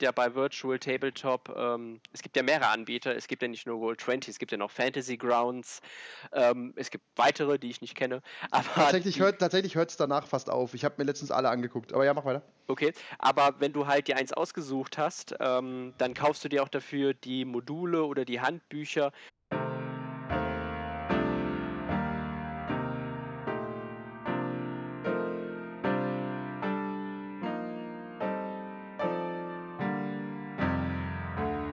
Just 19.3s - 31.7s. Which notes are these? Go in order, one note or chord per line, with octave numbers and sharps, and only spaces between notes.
C3 D#3 A3 C4
D#2 D#3 A3 C4
C2 C3 F3 A3 D4
D#2 D#3 G3 A#3 D#4
C3 D#3 A#3 D#4
A#2 A3 D#4 G4
C3 F3 A#3 D4
F3 A3 C4 D#4 A#4
C3 G3 D4 F4 C5
G3 D4 A4
F3 A#3 D#4
G3 C4 D#4 A4 D#5
F3 C4 D#4 A4 D5
D3 G3 A#3
F2 C3 D#3 G3
D2 D3 A3